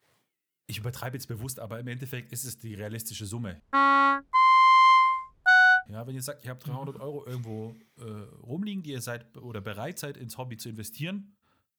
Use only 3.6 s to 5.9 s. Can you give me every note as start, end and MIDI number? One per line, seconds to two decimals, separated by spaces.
3.74 4.12 61
4.35 5.23 84
5.47 5.75 78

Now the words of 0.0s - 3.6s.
ich übertreibe jetzt bewusst, aber im Endeffekt ist es die realistische Summe.